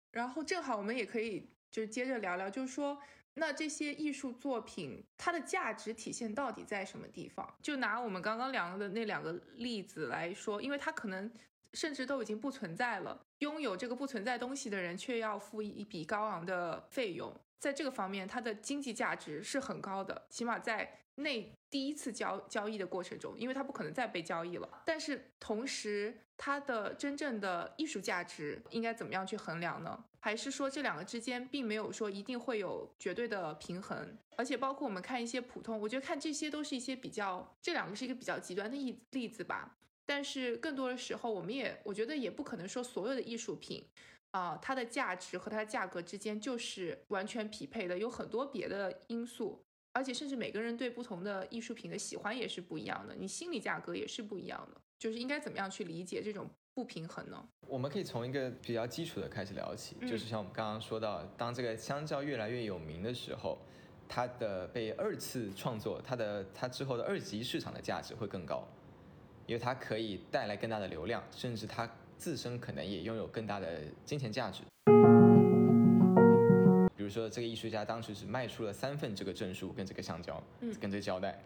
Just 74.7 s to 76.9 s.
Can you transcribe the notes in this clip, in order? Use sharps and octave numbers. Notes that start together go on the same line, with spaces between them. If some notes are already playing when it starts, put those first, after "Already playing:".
A#2 G#4
A#2
F#3
F#3
A#2
A#2
F#3
F#3
A#2 A#4
A#2
F#3
F#3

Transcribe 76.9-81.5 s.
比如说，这个艺术家当时只卖出了三份这个证书跟这个橡胶，嗯跟这个胶带。